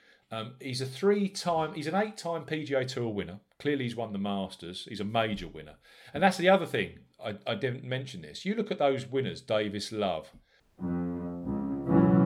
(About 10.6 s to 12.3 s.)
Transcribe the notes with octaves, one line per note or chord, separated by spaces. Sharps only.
F2
C#2
G#1 C#2 B2 E3 F#3 C#4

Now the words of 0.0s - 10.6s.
um, he's a three-time, he's an eight-time PGA Tour winner. Clearly, he's won the Masters. He's a major winner, and that's the other thing. I, I didn't mention this. You look at those winners: Davis Love.